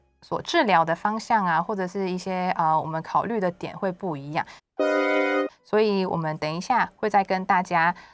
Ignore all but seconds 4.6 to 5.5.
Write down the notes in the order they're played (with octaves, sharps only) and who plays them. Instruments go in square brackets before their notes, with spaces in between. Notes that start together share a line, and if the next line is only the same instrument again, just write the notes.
[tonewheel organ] D4 G4 C5 [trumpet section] B4 F5 F#5 [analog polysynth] D#5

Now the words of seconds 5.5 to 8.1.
所以我们等一下会再跟大家